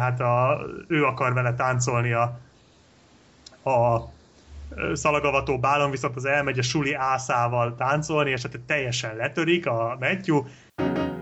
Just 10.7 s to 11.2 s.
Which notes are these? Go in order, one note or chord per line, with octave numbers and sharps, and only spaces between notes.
E2 C#3 F#3 C#4 D#4
C#4 D#4